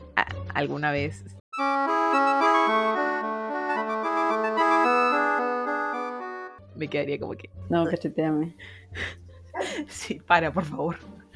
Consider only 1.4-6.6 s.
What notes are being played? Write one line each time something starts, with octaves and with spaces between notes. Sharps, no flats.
E6
C#4 D6
E4 G#4
C#4 E6
E6
E4 G#4 D6
C#6
A3
D4 F#4
A3
D4 F#4
A5
A3 B5
D6
E4 G#4 D6
D6
A3 D6
A5
E4 G#4 B5
D6
B3 E6
D4 G#4
B3
D4 G#4
B3 D6
F#4